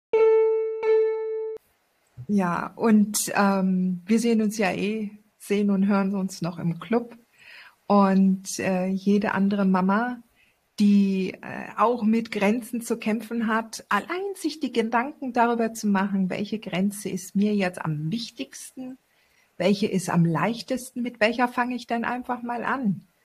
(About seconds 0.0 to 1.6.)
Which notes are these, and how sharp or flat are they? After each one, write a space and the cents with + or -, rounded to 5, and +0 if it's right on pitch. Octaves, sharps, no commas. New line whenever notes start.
A4 +10
A4 +0